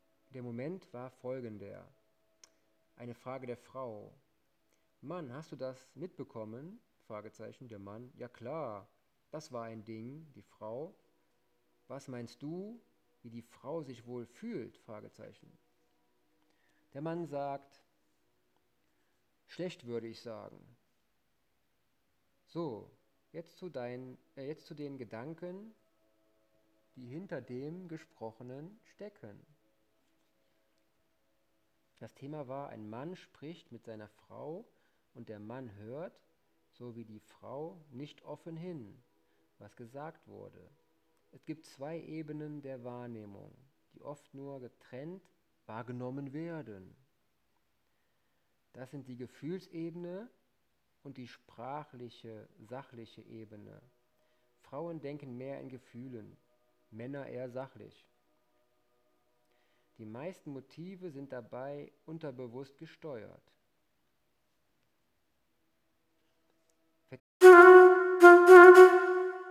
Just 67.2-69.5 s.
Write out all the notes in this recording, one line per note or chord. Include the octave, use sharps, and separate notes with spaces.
F#4
F4
F#4
F4
F#4
F4
F#4
F#4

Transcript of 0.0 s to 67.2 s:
der Moment war folgender. Eine Frage der Frau. Mann, hast du das mitbekommen? Fragezeichen. Der Mann. Ja klar, das war ein Ding. Die Frau. Was meinst du, wie die Frau sich wohl fühlt? Fragezeichen. Der Mann sagt, schlecht würde ich sagen. So, jetzt zu, dein, äh, jetzt zu den Gedanken, die hinter dem Gesprochenen stecken. Das Thema war, ein Mann spricht mit seiner Frau und der Mann hört, so wie die Frau, nicht offen hin, was gesagt wurde. Es gibt zwei Ebenen der Wahrnehmung, die oft nur getrennt wahrgenommen werden. Das sind die Gefühlsebene und die sprachliche, sachliche Ebene. Frauen denken mehr in Gefühlen, Männer eher sachlich. Die meisten Motive sind dabei unterbewusst gesteuert. Fett